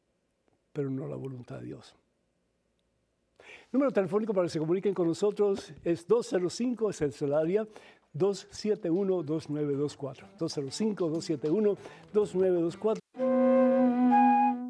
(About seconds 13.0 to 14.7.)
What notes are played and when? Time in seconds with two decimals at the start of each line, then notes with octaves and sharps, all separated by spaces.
13.19 B3 C5
14.11 G#5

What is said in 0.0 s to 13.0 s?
pero no la voluntad de Dios. Número telefónico para que se comuniquen con nosotros es 205, es el Celaria, 271-2924. 205-271-2924.